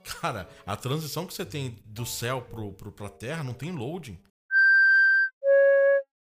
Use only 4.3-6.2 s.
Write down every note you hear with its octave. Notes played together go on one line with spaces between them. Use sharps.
G6
C#5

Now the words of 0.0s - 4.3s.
Cara, a transição que você tem do céu pro, pro, pra terra não tem loading.